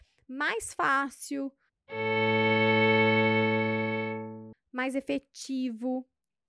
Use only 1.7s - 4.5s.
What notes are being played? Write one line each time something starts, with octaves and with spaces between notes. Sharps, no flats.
A2 A4 C#5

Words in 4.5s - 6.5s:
mais efetivo,